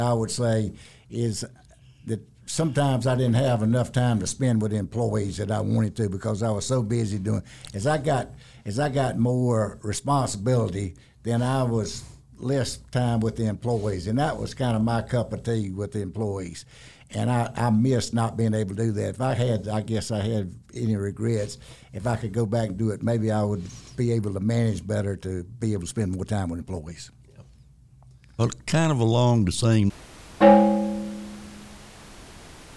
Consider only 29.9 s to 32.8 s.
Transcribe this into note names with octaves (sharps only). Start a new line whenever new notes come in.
G#3 E4 C5 C#5 G5 G#5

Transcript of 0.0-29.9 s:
I would say is that sometimes I didn't have enough time to spend with employees that I wanted to because I was so busy doing. As I got as I got more responsibility, then I was less time with the employees, and that was kind of my cup of tea with the employees. And I, I missed not being able to do that. If I had, I guess I had any regrets. If I could go back and do it, maybe I would be able to manage better to be able to spend more time with employees. Well, kind of along the same